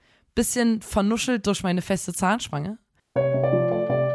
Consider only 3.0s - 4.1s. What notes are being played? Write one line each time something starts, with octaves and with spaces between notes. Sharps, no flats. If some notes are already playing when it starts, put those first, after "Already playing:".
C3 C#5
C3
D5
F3
A3 D5
C3 D5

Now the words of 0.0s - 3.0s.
bisschen vernuschelt durch meine feste Zahnspange